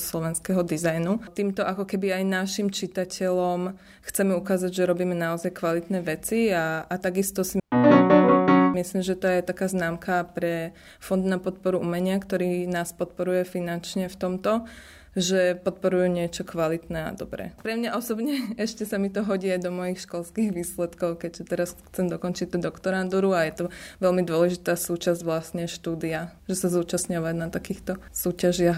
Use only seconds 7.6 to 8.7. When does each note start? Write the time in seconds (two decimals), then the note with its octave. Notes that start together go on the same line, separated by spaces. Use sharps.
7.72 B2
7.84 D4
7.90 F#3 C#4
8.10 F#3 D4
8.23 B3
8.28 F#3 C#4
8.48 F#3 C#4